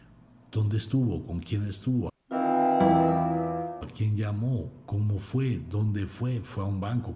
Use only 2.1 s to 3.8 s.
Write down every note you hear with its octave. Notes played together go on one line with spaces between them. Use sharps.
D#3 E3 C4 F4 F5
E2 E4